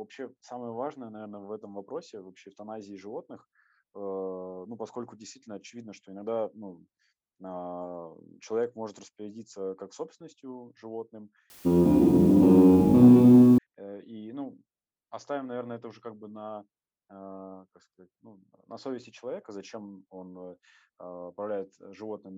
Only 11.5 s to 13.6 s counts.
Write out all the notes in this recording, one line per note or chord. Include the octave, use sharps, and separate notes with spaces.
F2
D2
C2
F2
G2
F#2
G#1
B2
B2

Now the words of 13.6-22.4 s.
э, и, ну, оставим, наверное, это уже как бы на, а, как сказать, ну, на совести человека, зачем он а, отправляет животным